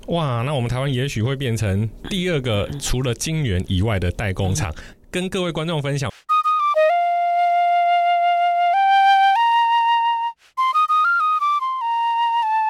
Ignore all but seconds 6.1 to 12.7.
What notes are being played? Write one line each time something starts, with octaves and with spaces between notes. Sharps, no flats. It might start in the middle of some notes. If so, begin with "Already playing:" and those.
D#6
D#6
D6
D#5
F5
G5
A#5
C6
D#6
D#6
F6
D#6
D6
C6
A#5
A5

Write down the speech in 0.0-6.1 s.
哇，那我们台湾也许会变成第二个除了晶圆以外的代工厂，跟各位观众分享。